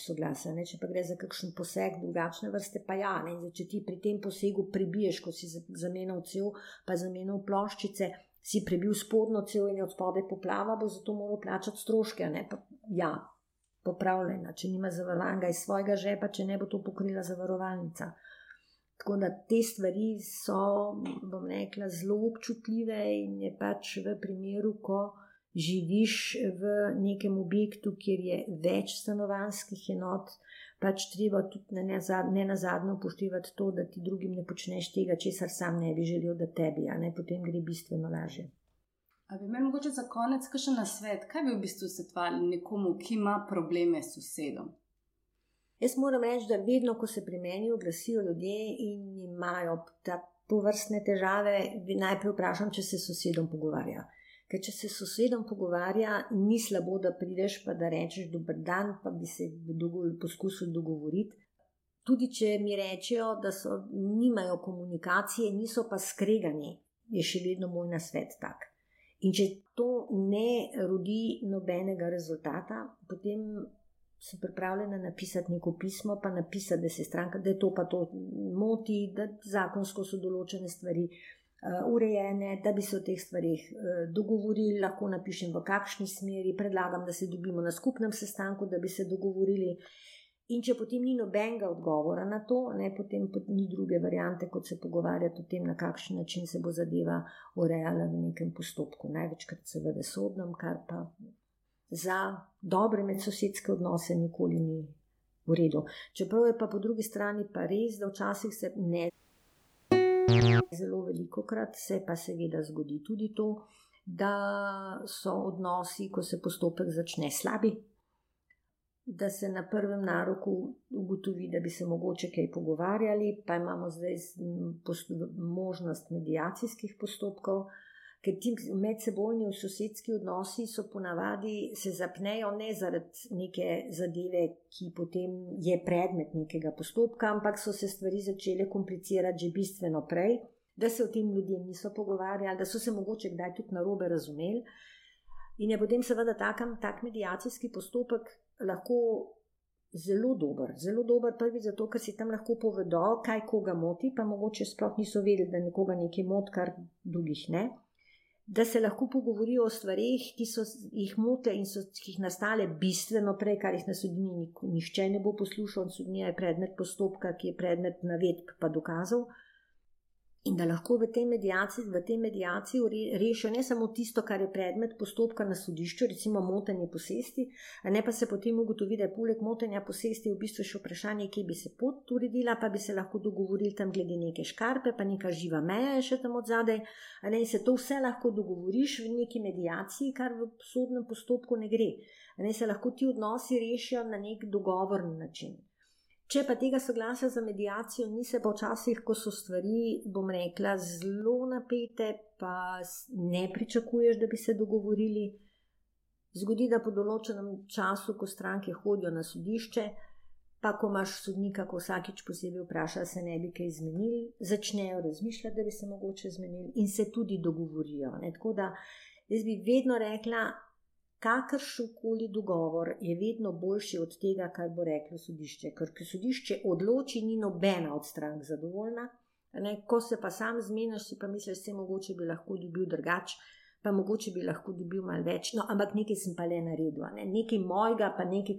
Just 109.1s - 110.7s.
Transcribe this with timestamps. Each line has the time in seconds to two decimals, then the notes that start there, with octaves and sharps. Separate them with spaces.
109.91 F#4
110.28 A#2
110.41 A#2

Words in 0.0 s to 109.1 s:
soglasja. Ne? Če pa gre za kakšen poseg drugačne vrste, pa ja, ne. Zdaj, če ti pri tem posegu prebiješ, ko si zamenjal cel, pa zamenjal ploščice, si prebil spodnjo cel in je od spodaj poplava, bo zato moral plačati stroške. Pa, ja, popravljena, če nima zavarovanega iz svojega žepa, če ne bo to pokrila zavarovalnica. Tako da te stvari so, bom rekla, zelo občutljive in je pač v primeru, ko živiš v nekem objektu, kjer je več stanovanskih enot, pač treba tudi ne, na zadnje upoštevati to, da ti drugim ne počneš tega, česar sam ne bi želel, da tebi, a ne potem gre bistveno lažje. A bi imeli mogoče za konec še na svet, kaj bi v bistvu svetovali nekomu, ki ima probleme s sosedom? Jaz moram reči, da vedno, ko se pri meni oglasijo ljudje in imajo ta povrstne težave, najprej vprašam, če se s sosedom pogovarjajo. Ker če se s sosedom pogovarja, ni slabo, da prideš pa da rečeš dober dan, pa bi se poskusil dogovoriti. Tudi če mi rečejo, da so, nimajo komunikacije, niso pa skregani, je še vedno moj nasvet tak. In če to ne rodi nobenega rezultata, potem sem pripravljena napisati neko pismo, pa napisati, da se stranka, da je to pa to moti, da zakonsko so določene stvari. Eh, urejene, da bi se o teh stvarih eh, dogovorili, lahko napišem v kakšni smeri, predlagam, da se dobimo na skupnem sestanku, da bi se dogovorili. In če potem ni nobenega odgovora na to, ne, potem ni druge variante, kot se pogovarjati o tem, na kakšen način se bo zadeva urejala v nekem postopku. Največkrat seveda sodnem, kar pa za dobre medsosedske odnose nikoli ni v redu. Čeprav je pa po drugi strani pa res, da včasih se ne